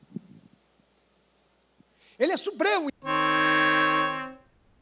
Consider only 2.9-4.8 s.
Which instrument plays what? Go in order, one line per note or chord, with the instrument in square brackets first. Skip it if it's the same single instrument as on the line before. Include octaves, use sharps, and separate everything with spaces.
[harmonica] D#3 C4 C#5